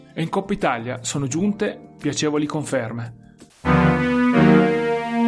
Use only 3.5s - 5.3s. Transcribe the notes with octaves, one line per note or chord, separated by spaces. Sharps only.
D#2 D3 F3 B3
B3
D#2 D#3 F#3 A#3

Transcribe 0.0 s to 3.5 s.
E in Coppa Italia sono giunte piacevoli conferme.